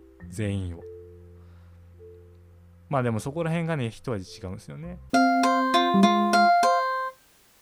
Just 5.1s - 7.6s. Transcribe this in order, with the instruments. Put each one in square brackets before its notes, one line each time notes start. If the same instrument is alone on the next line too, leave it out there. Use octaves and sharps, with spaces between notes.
[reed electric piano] C4 [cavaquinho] F5
[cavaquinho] C5
F4
[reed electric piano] G3
[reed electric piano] G#3 [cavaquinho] F4
[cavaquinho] F5
C5